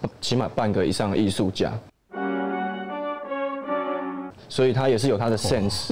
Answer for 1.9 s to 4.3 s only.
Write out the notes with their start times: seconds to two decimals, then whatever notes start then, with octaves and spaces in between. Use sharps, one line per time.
2.13 G3 A#3 C#4 F#4 F#5
2.50 F#4 F#5
2.89 D4 D5
3.26 C#4 C#5
3.64 F#3 C#4 D4 D5